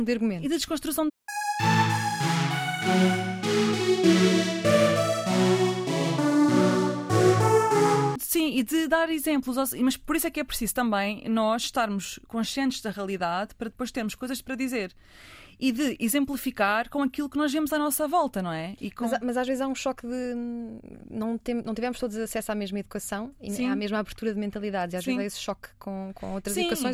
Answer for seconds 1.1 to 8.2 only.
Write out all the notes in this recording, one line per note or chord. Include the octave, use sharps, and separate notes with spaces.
G#5
A2 E3 A5
G#5
C#3 E3
F#5
A2 F#3
A2 E3 G#4
F#4
A2 F#3 E4
A2 E3 D5
E5
B2 F#3 F#4
C#3 E3 E4
D4
B2 F#3
A2 E3 F#4
A4
C#3 E3 G#4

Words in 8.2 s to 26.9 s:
de, sim, e de dar exemplos. Mas por isso é que é preciso também nós estarmos conscientes da realidade para depois termos coisas para dizer. E de exemplificar com aquilo que nós vemos à nossa volta, não é? Com... Mas, mas, às vezes há um choque de. Não, tem, não tivemos todos acesso à mesma educação e sim. à mesma abertura de mentalidades. E às sim. vezes há esse choque com, com outras sim. educações,